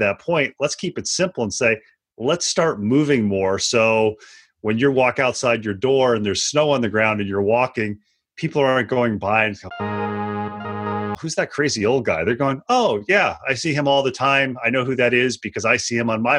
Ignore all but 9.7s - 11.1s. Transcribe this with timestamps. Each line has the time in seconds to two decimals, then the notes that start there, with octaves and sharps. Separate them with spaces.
9.71 F5
9.80 G#2 G#3 A#4 D#5
10.60 F5
10.64 G#2 A#4 D#5
10.69 G#3
10.86 A#4 D#5